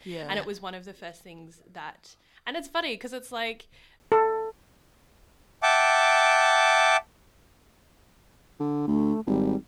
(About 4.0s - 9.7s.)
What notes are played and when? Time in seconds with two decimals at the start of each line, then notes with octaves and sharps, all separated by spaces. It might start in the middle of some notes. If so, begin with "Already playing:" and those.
4.12 A4
5.63 E5 F#5 G5 A5 D6
8.60 D3
8.87 D2 A3
9.27 G#1 G3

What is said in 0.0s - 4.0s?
Yeah. And it was one of the first things that, and it's funny because it's like.